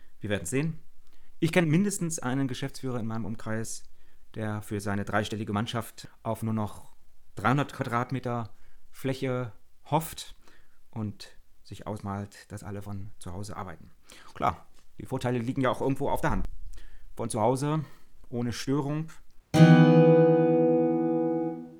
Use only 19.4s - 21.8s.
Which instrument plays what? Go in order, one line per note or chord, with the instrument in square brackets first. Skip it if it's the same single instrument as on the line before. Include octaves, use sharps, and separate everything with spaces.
[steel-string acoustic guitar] D#3 E3 B3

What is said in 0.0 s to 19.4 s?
Wir werden sehen. Ich kenne mindestens einen Geschäftsführer in meinem Umkreis, der für seine dreistellige Mannschaft auf nur noch 300 Quadratmeter Fläche hofft und sich ausmalt, dass alle von zu Hause arbeiten. Klar, die Vorteile liegen ja auch irgendwo auf der Hand. Von zu Hause ohne Störung,